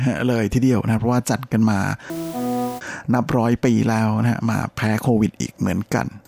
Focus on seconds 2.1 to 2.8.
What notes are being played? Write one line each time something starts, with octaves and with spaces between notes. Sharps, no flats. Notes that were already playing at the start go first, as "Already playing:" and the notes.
Already playing: E3 E4
B2 B3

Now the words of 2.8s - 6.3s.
นับร้อยปีแล้วนะมาแพ้โควิดอีกเหมือนกัน